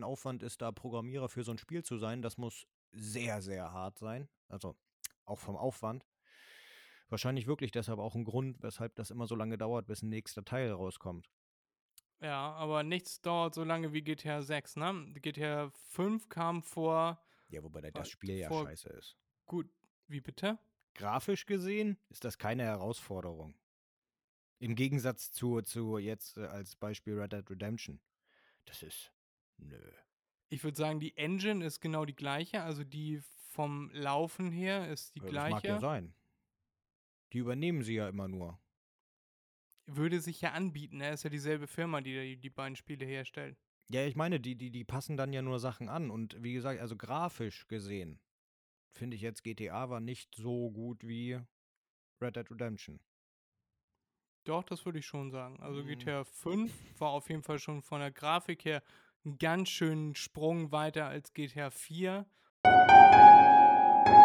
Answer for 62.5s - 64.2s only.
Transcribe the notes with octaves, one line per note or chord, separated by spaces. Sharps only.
F#5
G5
G#5
G#5